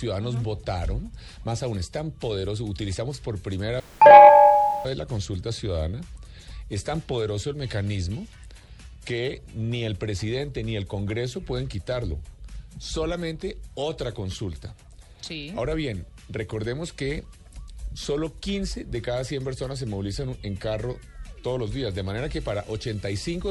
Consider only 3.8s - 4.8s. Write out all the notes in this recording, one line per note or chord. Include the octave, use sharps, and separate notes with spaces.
D5 G#5 A5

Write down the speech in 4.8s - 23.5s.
vez la consulta ciudadana. Es tan poderoso el mecanismo que ni el presidente ni el Congreso pueden quitarlo. Solamente otra consulta. Sí. Ahora bien, recordemos que solo 15 de cada 100 personas se movilizan en carro todos los días, de manera que para 85